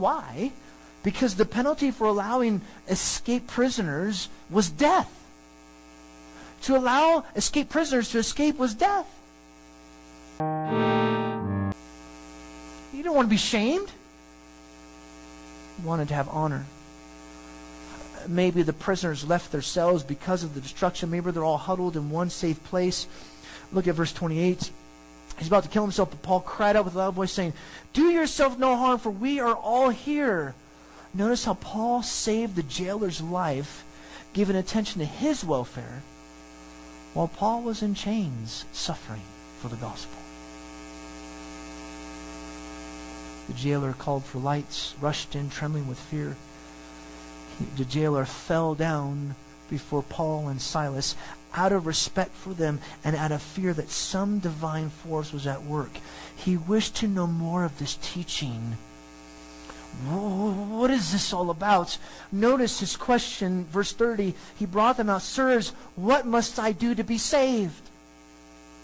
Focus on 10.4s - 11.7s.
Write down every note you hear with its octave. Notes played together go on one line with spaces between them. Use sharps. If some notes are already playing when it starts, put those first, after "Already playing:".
Already playing: D#3
A#2 A3 D#4 G4
G2